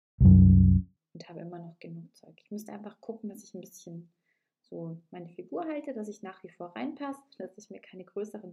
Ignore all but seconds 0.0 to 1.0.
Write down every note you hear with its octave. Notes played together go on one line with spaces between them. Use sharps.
C2 F#2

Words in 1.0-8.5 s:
und habe immer noch genug Zeug. Ich müsste einfach gucken, dass ich ein bisschen so meine Figur halte, dass ich nach wie vor reinpasse, dass ich mir keine größeren